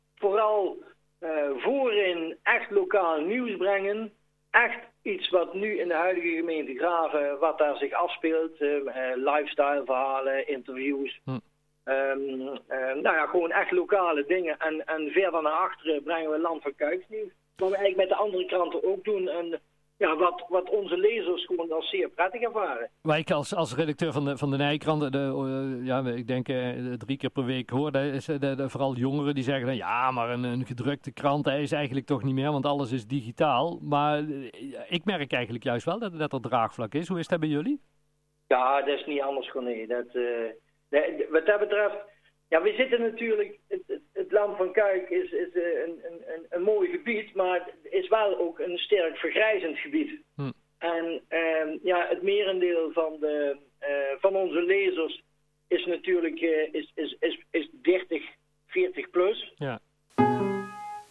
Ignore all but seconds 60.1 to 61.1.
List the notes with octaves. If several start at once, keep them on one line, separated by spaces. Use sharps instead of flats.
B2 G#4
G3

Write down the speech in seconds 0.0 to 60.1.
vooral eh, voorin echt lokaal nieuws brengen. Echt iets wat nu in de huidige gemeente Graven, wat daar zich afspeelt. lifestyle verhalen, interviews. Hm. Ehm, eh, nou ja, gewoon echt lokale dingen. En, en verder naar achteren brengen we Land van Kuiksnieuws. Wat we eigenlijk met de andere kranten ook doen. En ja, wat, wat onze lezers gewoon als zeer prettig ervaren. Waar ik als, als redacteur van de, van de Nijkrant, de, uh, ja, ik denk uh, drie keer per week hoor, is, de, de, vooral jongeren die zeggen, dan, ja, maar een, een gedrukte krant is eigenlijk toch niet meer, want alles is digitaal. Maar ik merk eigenlijk juist wel dat, dat er draagvlak is. Hoe is dat bij jullie? Ja, dat is niet anders, René. Dat, wat dat betreft ja, we zitten natuurlijk, het, land van Kuik is, is eh, een, een, een, mooi gebied, maar het is wel ook een sterk vergrijzend gebied. Hm. En uh, ja, het merendeel van, de, uh, van onze lezers is natuurlijk uh, is, is, is, is 30, 40 plus. Ja,